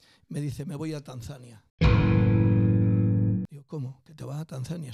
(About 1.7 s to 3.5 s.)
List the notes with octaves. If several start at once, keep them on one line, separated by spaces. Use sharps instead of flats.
F#1 B1 A2 E3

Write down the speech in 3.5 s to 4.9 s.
Digo, ¿cómo? ¿Que te vas a Tanzania?